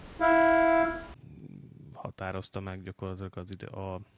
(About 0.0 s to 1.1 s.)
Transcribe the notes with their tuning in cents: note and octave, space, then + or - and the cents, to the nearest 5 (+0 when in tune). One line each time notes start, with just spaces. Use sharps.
E4 +0 F5 +0